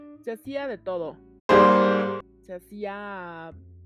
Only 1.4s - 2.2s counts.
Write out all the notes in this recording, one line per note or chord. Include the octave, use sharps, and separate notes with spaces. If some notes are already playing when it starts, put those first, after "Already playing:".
G#2 G3 A#3 G#4 C5